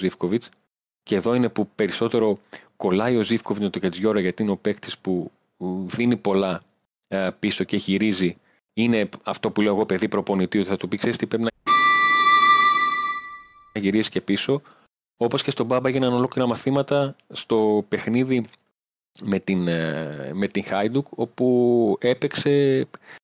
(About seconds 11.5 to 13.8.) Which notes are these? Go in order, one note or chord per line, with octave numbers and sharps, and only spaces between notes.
D6 B6